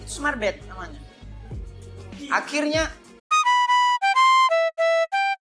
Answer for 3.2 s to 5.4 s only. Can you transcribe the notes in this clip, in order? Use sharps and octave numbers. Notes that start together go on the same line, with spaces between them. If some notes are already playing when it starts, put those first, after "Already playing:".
D#6
B5
B5
G5
C6
E5
E5
G5